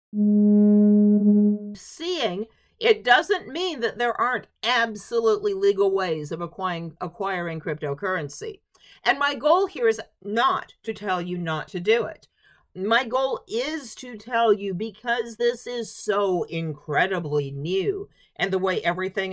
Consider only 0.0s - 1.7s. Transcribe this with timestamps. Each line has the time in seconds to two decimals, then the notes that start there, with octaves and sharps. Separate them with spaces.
0.14 G#3
1.20 G#3